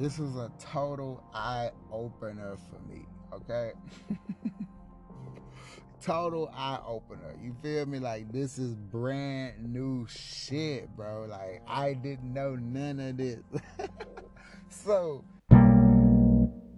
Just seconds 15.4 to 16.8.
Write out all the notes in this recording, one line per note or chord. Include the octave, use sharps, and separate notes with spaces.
B1 B2 G3 A#3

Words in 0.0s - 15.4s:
This was a total eye opener for me, okay? total eye opener. You feel me? Like this is brand new shit, bro. Like I didn't know none of this. so